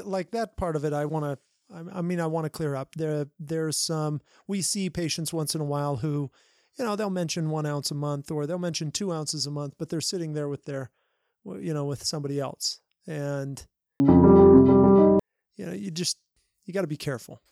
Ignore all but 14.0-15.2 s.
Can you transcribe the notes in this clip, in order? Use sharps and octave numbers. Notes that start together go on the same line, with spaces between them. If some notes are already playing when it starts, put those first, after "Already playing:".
Already playing: C#3
F2
G3
G4
C3
G3
G3
D#4